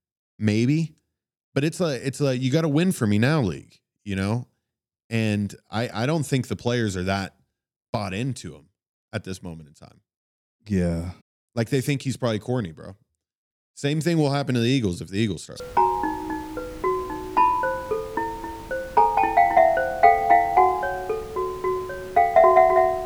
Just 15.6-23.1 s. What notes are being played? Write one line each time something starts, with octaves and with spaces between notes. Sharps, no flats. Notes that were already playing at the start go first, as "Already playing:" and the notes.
Already playing: B4
F#4 G#5 A#5
D#4
D#4
B4
F#4
D#4
E4 A5 B5
C5
A4
E4
E4
C5
A4 G#5 A#5
G5 A5
E4
F5 G5
E4
E5 F#5
C5
A4 F5 G5
E4 F5 G5
F#4 F#5 G#5
C#5
A4
F#4
F#4
C#5
A4 F5 G5
E5 F#5
F#4
E5 F#5
F#4
E5 F#5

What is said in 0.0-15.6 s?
maybe, but it's a it's a you got to win for me now league, you know, and I I don't think the players are that bought into him at this moment in time. yeah. Like they think he's probably corny, bro. Same thing will happen to the Eagles if the Eagles start.